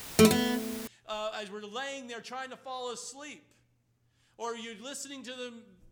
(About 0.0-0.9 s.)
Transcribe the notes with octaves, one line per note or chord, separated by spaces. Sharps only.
A3
E4
B3